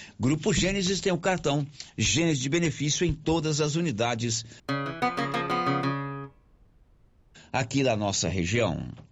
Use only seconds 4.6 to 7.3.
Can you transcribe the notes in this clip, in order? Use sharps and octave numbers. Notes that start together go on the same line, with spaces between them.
C#3
E3
F3 B3
C#3 A#3
F3 A#3
F3 B3
C#3
C#3